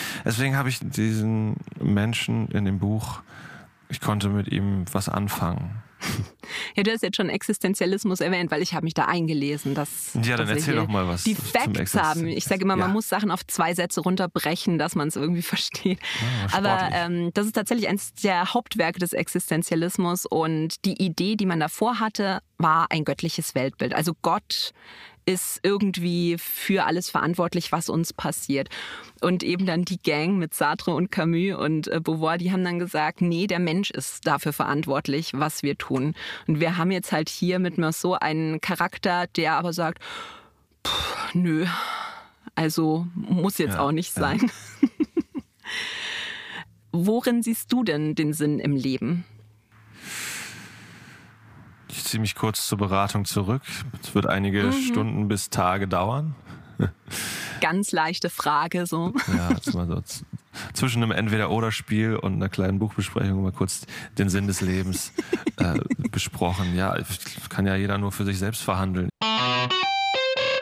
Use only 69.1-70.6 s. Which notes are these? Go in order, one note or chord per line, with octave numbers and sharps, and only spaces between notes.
A3
B2
F#4
G5
C5
C5 C#5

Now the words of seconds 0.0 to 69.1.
deswegen habe ich diesen Menschen in dem Buch, ich konnte mit ihm was anfangen. Ja, du hast jetzt schon Existenzialismus erwähnt, weil ich habe mich da eingelesen. Dass, ja, dann erzähl doch mal was. Die Facts haben. Ich sage immer, ja. man muss Sachen auf zwei Sätze runterbrechen, dass man es irgendwie versteht. Ah, Aber ähm, das ist tatsächlich eines der Hauptwerke des Existenzialismus und die Idee, die man davor hatte, war ein göttliches Weltbild. Also Gott ist irgendwie für alles verantwortlich, was uns passiert. Und eben dann die Gang mit Sartre und Camus und äh, Beauvoir, die haben dann gesagt, nee, der Mensch ist dafür verantwortlich, was wir tun. Und wir haben jetzt halt hier mit Meursault einen Charakter, der aber sagt, pff, nö, also muss jetzt ja, auch nicht sein. Ja. Worin siehst du denn den Sinn im Leben? Ich ziehe mich kurz zur Beratung zurück. Es wird einige mhm. Stunden bis Tage dauern. Ganz leichte Frage so. Ja, das mal so zwischen einem Entweder-Oder-Spiel und einer kleinen Buchbesprechung mal kurz den Sinn des Lebens äh, besprochen. Ja, kann ja jeder nur für sich selbst verhandeln.